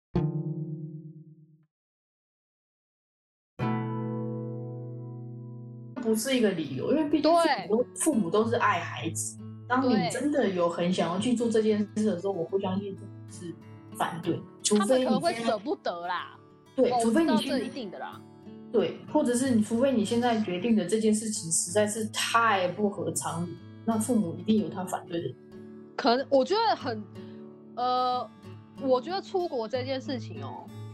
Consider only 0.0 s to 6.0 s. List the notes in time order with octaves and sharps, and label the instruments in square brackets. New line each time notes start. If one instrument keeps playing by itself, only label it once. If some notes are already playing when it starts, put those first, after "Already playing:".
[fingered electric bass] D3 D#3 F3
[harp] B2 A3 B3 E4